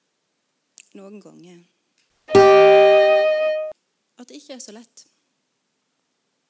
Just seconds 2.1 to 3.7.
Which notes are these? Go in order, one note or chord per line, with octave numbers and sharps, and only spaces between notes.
G4 D#5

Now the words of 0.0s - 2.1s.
noen ganger